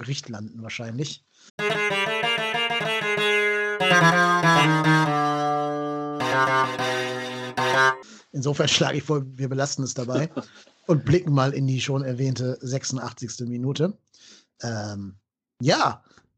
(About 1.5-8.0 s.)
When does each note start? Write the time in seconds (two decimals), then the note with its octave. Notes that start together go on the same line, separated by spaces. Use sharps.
1.59 G#3
1.70 A3
1.75 G#3
1.90 G3
2.06 A3
2.23 A#3
2.38 A3
2.54 A#3
2.70 A#3
2.80 G#3
2.85 A3
3.01 G#3
3.17 G#3
3.80 F#3
3.90 F3
4.01 E3
4.12 F3
4.43 E3
4.55 D3
4.63 D#3
4.84 D#3
5.06 D3
6.20 B2
6.32 C3
6.47 C3
6.64 B2
6.79 B2
7.57 B2
7.73 C3